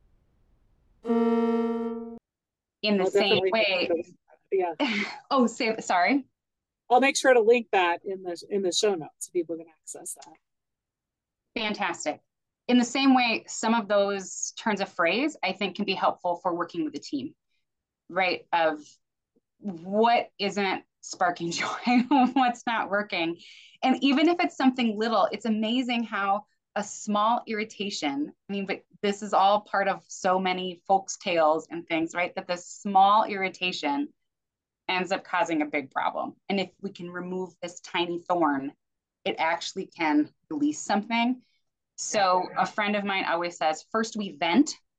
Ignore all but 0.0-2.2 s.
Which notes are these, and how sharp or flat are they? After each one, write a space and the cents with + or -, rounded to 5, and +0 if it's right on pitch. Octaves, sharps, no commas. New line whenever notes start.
A#3 +0 A4 +30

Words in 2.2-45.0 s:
In the I'll same way, yeah. oh, say sorry. I'll make sure to link that in the in the show notes so people can access that. Fantastic. In the same way, some of those turns of phrase I think can be helpful for working with a team, right? Of what isn't sparking joy, what's not working. And even if it's something little, it's amazing how a small irritation, I mean, but this is all part of so many folks' tales and things, right? That this small irritation ends up causing a big problem. And if we can remove this tiny thorn, it actually can release something. So a friend of mine always says, first we vent